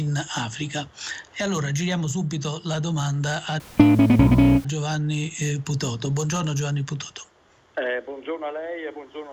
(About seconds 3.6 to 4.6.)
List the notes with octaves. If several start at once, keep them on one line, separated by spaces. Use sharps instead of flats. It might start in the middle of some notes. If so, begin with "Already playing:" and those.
A2 D4
C#4
B3
B1 C#4
B3
C#4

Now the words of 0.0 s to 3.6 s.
in Africa. E allora giriamo subito la domanda a